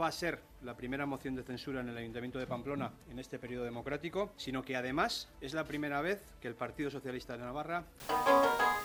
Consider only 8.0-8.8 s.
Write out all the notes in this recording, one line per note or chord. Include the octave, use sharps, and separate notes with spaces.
D#3 B3
G#3 B3 C#4
B2 A#4
G#3 B3 G#4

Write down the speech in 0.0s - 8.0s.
va a ser la primera moción de censura en el Ayuntamiento de Pamplona en este periodo democrático, sino que además es la primera vez que el Partido Socialista de Navarra